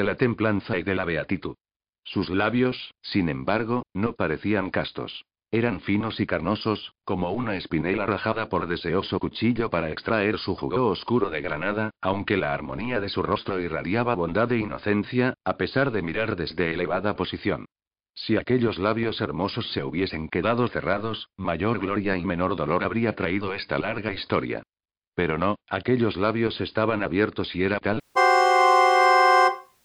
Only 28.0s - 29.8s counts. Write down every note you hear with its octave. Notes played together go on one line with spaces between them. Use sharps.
F#4 G4 C5 C6